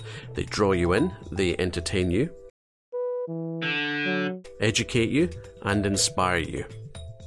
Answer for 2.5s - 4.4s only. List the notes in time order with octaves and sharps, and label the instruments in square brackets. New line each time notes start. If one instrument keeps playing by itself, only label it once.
[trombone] B4
E3
[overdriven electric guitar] D3
[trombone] F#3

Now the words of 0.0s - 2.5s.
They draw you in, they entertain you,